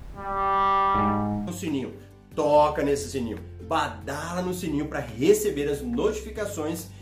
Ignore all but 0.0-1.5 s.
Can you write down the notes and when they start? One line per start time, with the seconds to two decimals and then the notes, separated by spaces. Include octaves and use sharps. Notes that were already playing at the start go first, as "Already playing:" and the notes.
0.17 G3
0.95 G#2